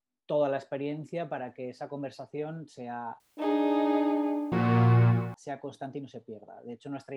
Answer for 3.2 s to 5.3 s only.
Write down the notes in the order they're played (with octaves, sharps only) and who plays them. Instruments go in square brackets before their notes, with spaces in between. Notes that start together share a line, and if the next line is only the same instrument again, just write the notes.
[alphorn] D4 [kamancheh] D#4 G#4
[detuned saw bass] A#2 [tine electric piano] F3 [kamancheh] F#4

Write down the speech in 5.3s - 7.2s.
sea constante y no se pierda. De hecho, nuestra